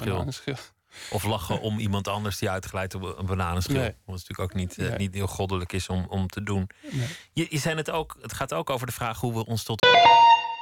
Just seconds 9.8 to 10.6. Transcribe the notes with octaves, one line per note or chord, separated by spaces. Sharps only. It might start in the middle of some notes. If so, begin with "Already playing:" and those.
B4
F5
A#5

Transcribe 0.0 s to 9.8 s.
Over een bananenschil. Of lachen om iemand anders die uitgeleid op een bananenschil. Nee. Wat natuurlijk ook niet, eh, niet heel goddelijk is om, om te doen. Nee. Je, je zei het ook, het gaat ook over de vraag hoe we ons tot